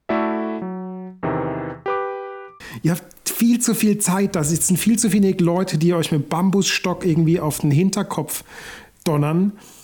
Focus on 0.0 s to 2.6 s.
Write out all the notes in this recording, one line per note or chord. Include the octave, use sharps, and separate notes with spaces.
A3 E4 F#4 A4 D5 E5
F#3
E2 C3 D#3 E3
G4 B4 D6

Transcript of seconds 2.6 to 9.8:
ihr habt viel zu viel Zeit, da sitzen viel zu viele Leute, die euch mit Bambusstock irgendwie auf den Hinterkopf donnern.